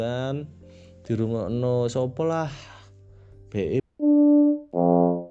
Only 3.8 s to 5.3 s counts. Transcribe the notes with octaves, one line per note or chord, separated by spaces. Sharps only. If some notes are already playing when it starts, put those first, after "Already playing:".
D4
F2